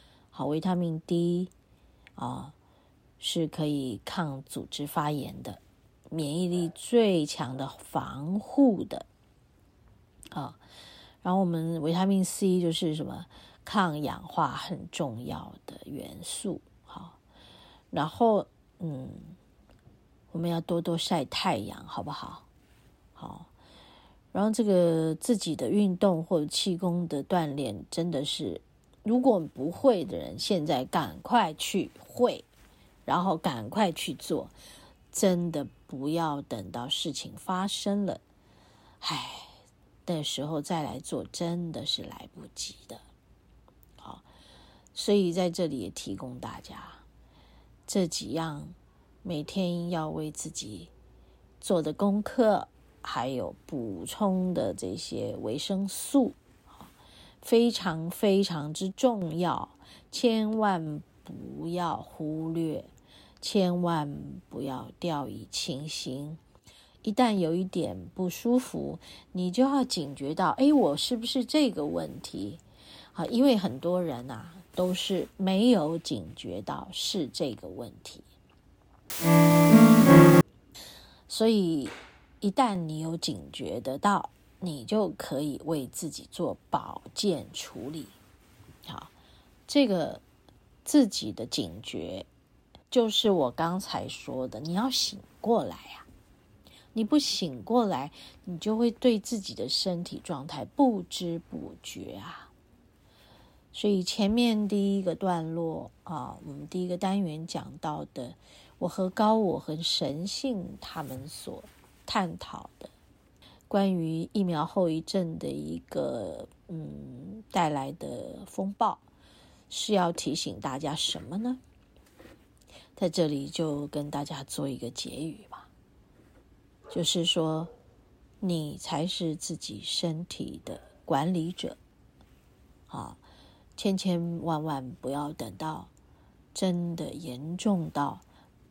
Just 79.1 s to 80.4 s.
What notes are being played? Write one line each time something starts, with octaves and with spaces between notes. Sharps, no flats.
E3 D4
A3 A#3
D#3 F3 C#4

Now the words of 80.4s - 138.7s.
所以一旦你有警觉得到，你就可以为自己做保健处理。好，这个自己的警觉，就是我刚才说的，你要醒过来啊！你不醒过来，你就会对自己的身体状态不知不觉啊。所以前面第一个段落啊，我们第一个单元讲到的，我和高我和神性他们所探讨的。关于疫苗后遗症的一个嗯带来的风暴，是要提醒大家什么呢？在这里就跟大家做一个结语吧，就是说，你才是自己身体的管理者，啊，千千万万不要等到真的严重到，